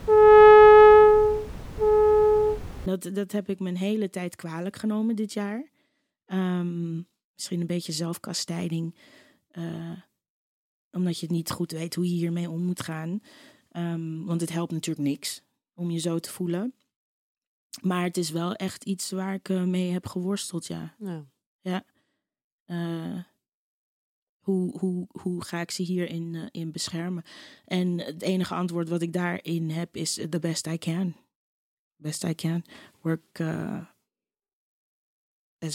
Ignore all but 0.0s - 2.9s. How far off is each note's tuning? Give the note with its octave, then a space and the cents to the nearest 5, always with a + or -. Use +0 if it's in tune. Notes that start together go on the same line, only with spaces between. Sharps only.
G#4 +40
G#4 +40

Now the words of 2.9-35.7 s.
dat, dat heb ik mijn hele tijd kwalijk genomen dit jaar. Ehm, misschien een beetje zelfkastijding. Uh, omdat je niet goed weet hoe je hiermee om moet gaan. Um, want het helpt natuurlijk niks om je zo te voelen. Maar het is wel echt iets waar ik mee heb geworsteld, ja. Ja. Ja. Uh, hoe, hoe, hoe ga ik ze hierin uh, in beschermen? En het enige antwoord wat ik daarin heb is the best I can. Best I can. Work uh, as